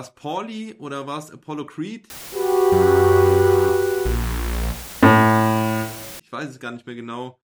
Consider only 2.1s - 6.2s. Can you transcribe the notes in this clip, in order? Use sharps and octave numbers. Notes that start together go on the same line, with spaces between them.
F#4 G4 B4
F#2
A#1
A2